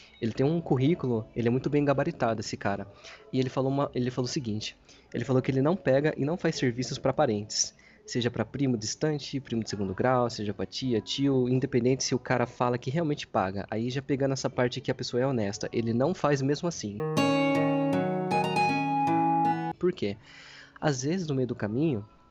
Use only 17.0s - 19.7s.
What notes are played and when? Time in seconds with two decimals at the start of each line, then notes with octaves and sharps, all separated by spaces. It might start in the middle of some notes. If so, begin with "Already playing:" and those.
Already playing: D#3
17.17 C#4 C#5
17.55 D#3
17.93 F#3
18.31 D#3 G#5
18.44 A#5
18.56 G#5
18.69 C#4
19.07 E3
19.45 B3